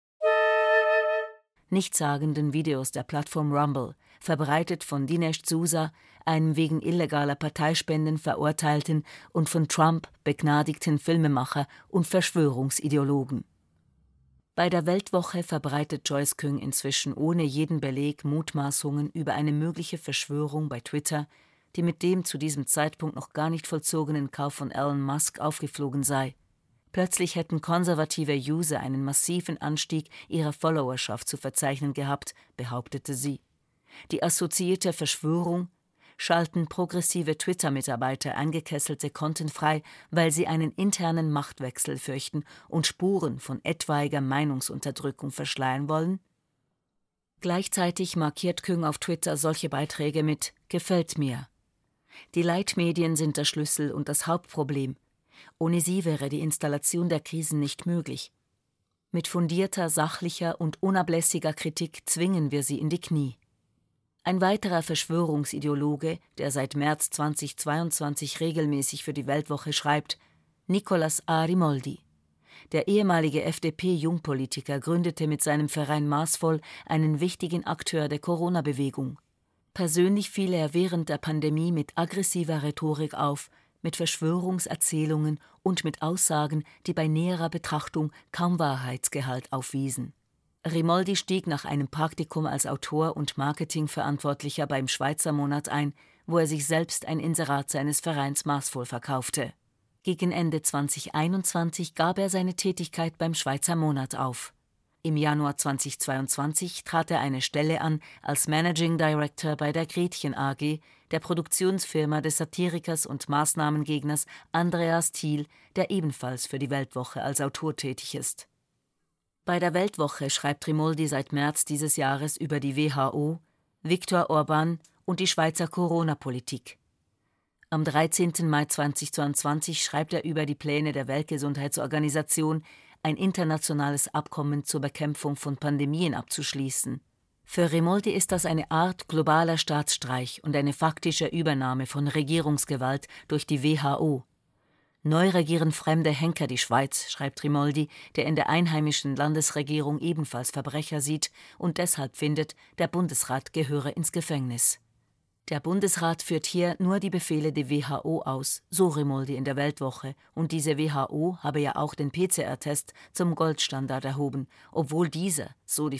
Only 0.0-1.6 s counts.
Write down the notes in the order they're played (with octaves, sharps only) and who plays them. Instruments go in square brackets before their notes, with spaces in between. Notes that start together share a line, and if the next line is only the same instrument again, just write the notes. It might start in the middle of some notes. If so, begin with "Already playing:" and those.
[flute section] A4 D#5